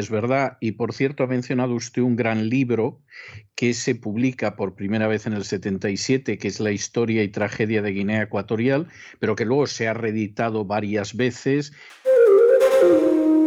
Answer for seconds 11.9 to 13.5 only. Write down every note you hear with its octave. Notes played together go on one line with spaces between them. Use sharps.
C5
A#4
G4
A#4
C5
C5
C5
F4
D#4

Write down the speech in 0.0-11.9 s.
es verdad. Y por cierto, ha mencionado usted un gran libro que se publica por primera vez en el 77, que es La historia y tragedia de Guinea Ecuatorial, pero que luego se ha reeditado varias veces